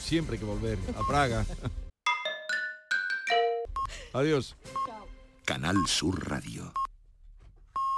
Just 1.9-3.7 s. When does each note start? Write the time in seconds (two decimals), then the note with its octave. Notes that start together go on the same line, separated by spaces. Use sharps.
2.06 B5 D#6 C7
2.25 D#5
2.49 F#6 A6
2.91 F#6 G6
3.10 G6
3.27 A#4 F5 A#6 D7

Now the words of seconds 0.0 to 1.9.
Siempre hay que volver a Praga.